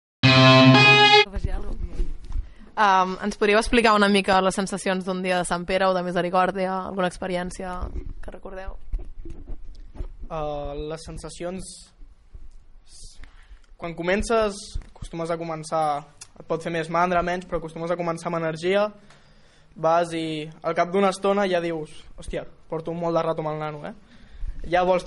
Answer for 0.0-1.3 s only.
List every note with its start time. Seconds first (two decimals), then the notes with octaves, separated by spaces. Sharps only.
0.24 C3
0.75 G#4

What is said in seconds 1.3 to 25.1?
afegir alguna cosa? Um, ens podríeu explicar una mica les sensacions d'un dia de Sant Pere o de Misericòrdia, alguna experiència que recordeu? Uh, les sensacions... Quan comences, acostumes a començar... Et pot fer més mandra, menys, però acostumes a començar amb energia, vas i al cap d'una estona ja dius hòstia, porto molt de rato amb el nano, eh? Ja vols